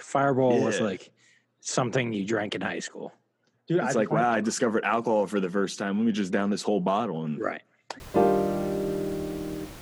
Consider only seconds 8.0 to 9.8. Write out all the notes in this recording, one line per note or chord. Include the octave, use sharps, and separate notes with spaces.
D#3 G3 D4 F4 G4